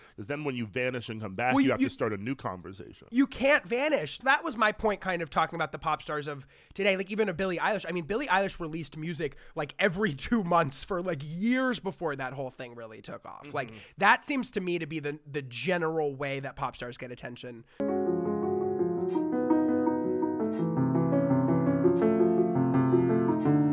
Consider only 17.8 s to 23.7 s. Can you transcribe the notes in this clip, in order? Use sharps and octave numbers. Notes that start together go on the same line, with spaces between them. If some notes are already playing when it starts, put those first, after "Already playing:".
Already playing: G#3 C#4
F#4
F3
G#3
F#4
F#4
F3
F#3
D#4
B3
D#4
B3
D#4
F#3
D#4
A3
E3
C3
E3
C#4
C3
E3
C#4
F3
A3
F3
F3
C3
C3
F3
A3
D#4
D3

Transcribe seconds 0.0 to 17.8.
Because then when you vanish and come back, Well, you, you- have you- to start a new conversation. you can't vanish. That was my point, kind of talking about the pop stars of today. Like even a Billie Eilish. I mean, Billie Eilish released music like every two months for like years before that whole thing really took off. Like mm-hmm. that seems to me to be the the general way that pop stars get attention.